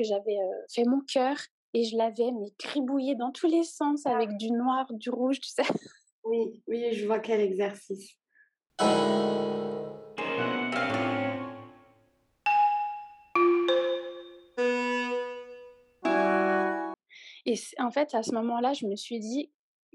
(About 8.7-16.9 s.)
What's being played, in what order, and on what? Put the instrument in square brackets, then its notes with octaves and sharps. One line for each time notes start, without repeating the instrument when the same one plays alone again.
[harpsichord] D2 A2 D#3 G#3 E4 F#5
[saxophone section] D#3 [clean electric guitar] A#3 C#4 C5 [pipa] G#4
[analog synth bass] B2 [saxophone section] D4 E4 F#5
[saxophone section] G2 [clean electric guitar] C4 C#4 [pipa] E5 F5
[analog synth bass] A2 [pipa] D3 F4 [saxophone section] C#5
[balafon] G#5
F4
C5
[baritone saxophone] B3
[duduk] G3 [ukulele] E4 [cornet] F#4 [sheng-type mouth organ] G#5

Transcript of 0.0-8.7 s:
j'avais euh, fait mon cœur et je l'avais mais gribouillé dans tous les sens avec du noir, du rouge, tu sais. Oui, oui, je vois quel exercice.